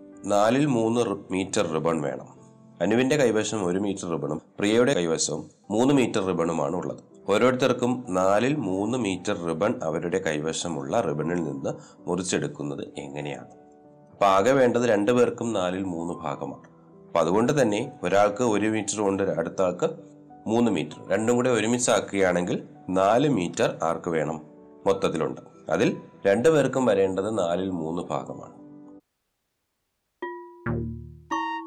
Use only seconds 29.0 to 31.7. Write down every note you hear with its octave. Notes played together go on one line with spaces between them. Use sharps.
F4
D#2 A#2
E4 A#5 C#6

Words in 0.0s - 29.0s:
നാലിൽ മൂന്ന് മീറ്റർ റിബൺ വേണം. അനുവിന്റെ കൈവശം ഒരു മീറ്റർ റിബണും പ്രിയയുടെ കൈവശം മൂന്ന് മീറ്റർ റിബണുമാണ് ഉള്ളത്. ഓരോരുത്തർക്കും നാലിൽ മൂന്ന് മീറ്റർ റിബൺ അവരുടെ കൈവശമുള്ള റിബണിൽ നിന്ന് മുറിച്ചെടുക്കുന്നത് എങ്ങനെയാണ്? അപ്പൊ ആകെ വേണ്ടത് രണ്ടു പേർക്കും നാലിൽ മൂന്ന് ഭാഗമാണ്. അപ്പൊ അതുകൊണ്ട് തന്നെ ഒരാൾക്ക് ഒരു മീറ്റർ കൊണ്ട് അടുത്ത ആൾക്ക് മൂന്ന് മീറ്റർ. രണ്ടും കൂടെ ഒരുമിച്ചാക്കുകയാണെങ്കിൽ നാല് മീറ്റർ ആർക്ക് വേണം? മൊത്തത്തിലുണ്ട്. അതിൽ രണ്ടു പേർക്കും വരേണ്ടത് നാലിൽ മൂന്ന് ഭാഗമാണ്.